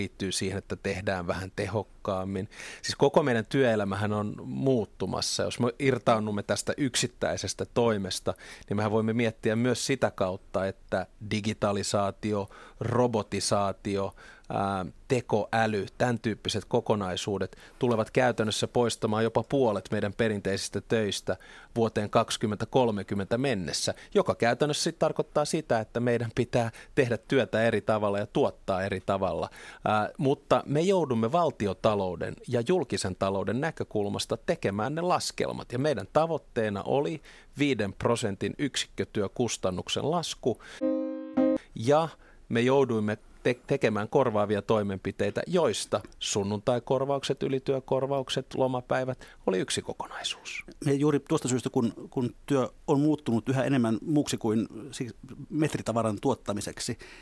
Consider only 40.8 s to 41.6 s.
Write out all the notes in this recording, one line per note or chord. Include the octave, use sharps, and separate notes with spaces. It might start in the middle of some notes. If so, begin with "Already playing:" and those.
Already playing: C4 D#4
C4 D#4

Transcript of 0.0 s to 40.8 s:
liittyy siihen, että tehdään vähän tehokkaammin. Siis koko meidän työelämähän on muuttumassa. Jos me irtaannumme tästä yksittäisestä toimesta, niin mehän voimme miettiä myös sitä kautta, että digitalisaatio, robotisaatio, tekoäly, tämän tyyppiset kokonaisuudet tulevat käytännössä poistamaan jopa puolet meidän perinteisistä töistä vuoteen 2030 mennessä, joka käytännössä sit tarkoittaa sitä, että meidän pitää tehdä työtä eri tavalla ja tuottaa eri tavalla. Ää, mutta me joudumme valtiotalouden ja julkisen talouden näkökulmasta tekemään ne laskelmat ja meidän tavoitteena oli 5 prosentin yksikkötyökustannuksen lasku